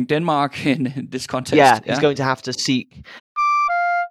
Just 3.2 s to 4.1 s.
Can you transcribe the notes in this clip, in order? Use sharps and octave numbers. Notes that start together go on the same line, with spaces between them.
D6
F5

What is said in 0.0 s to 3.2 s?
Denmark in this context. Yeah, yeah. he's going to have to seek